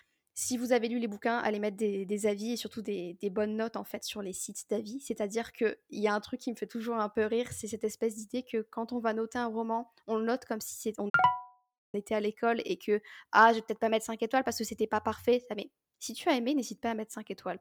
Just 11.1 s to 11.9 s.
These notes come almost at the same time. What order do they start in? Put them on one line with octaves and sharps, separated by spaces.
F6 F#5 B5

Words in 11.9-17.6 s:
était à l'école et que ah je vais peut-être pas mettre 5 étoiles parce que c'était pas parfait. Ça, mais si tu as aimé, n'hésite pas à mettre 5 étoiles.